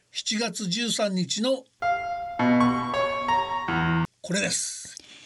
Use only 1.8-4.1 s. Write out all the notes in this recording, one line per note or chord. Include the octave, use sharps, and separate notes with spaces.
F5
B2
C#6
C#5
A#5
E2